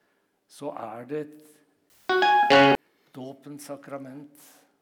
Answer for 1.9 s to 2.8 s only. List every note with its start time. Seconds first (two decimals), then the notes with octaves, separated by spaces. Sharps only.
2.09 F#4
2.22 G#5
2.50 C#3 C#4 F#5